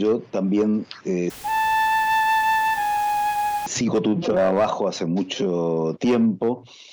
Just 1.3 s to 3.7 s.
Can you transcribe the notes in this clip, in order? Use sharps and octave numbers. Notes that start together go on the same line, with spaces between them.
G#5
A5
G#5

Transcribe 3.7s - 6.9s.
sigo tu trabajo hace mucho tiempo